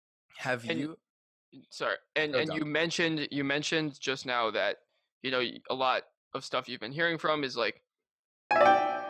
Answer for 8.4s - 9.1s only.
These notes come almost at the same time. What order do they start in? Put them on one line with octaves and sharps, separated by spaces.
G#5 E5 D5 G5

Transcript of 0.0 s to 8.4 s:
Have And- you? Sorry, and No, and Dom. you mentioned you mentioned just now that you know a lot of stuff you've been hearing from is like,